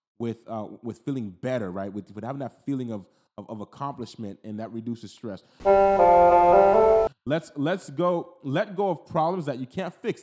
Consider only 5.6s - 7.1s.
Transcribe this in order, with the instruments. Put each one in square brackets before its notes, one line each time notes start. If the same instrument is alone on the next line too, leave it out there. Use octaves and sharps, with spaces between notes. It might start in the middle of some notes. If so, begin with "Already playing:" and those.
[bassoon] G3
F3
F3
G3
A3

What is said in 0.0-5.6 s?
with uh, with feeling better, right? With, with having that feeling of, of, of accomplishment, and that reduces stress.